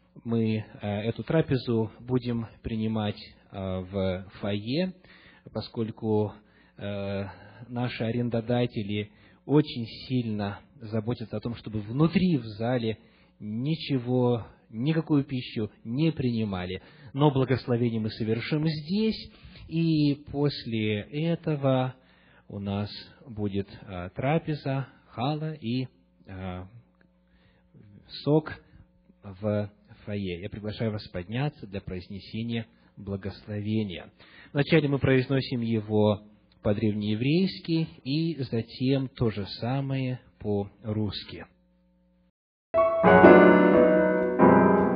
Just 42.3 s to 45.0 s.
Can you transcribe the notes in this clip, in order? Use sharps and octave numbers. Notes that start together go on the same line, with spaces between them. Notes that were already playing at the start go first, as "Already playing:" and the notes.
E5 C#6
A#1 F#2 G#4 C#5 F#5
F#3 A3 B3 D4 D#4 F4
F#3 B3 D#4
F#2 B2 F3 G3 G#3 C4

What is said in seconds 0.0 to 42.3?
мы э, эту трапезу будем принимать э, в фойе, поскольку э, наши арендодатели– очень сильно заботятся о том, чтобы внутри в зале ничего, никакую пищу не принимали. Но благословение мы совершим здесь, и после этого у нас будет а, трапеза, хала и а, сок в фойе. Я приглашаю вас подняться для произнесения благословения. Вначале мы произносим его по-древнееврейски и затем то же самое по-русски.